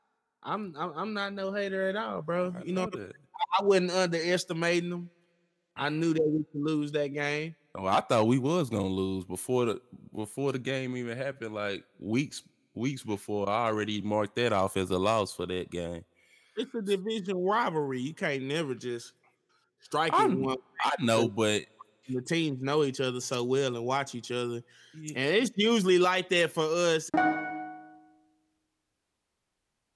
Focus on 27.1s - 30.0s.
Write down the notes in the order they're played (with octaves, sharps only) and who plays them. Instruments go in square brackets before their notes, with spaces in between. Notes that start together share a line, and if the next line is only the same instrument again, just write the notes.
[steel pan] D#4 F#5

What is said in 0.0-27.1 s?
I'm I'm, not no hater at all, bro. I you know, that. I wasn't underestimating them. I knew that we could lose that game. Oh, I thought we was gonna lose before the before the game even happened. Like weeks weeks before, I already marked that off as a loss for that game. It's a division rivalry. You can't never just strike it one. I know, but The teams know each other so well and watch each other. And it's usually like that for us.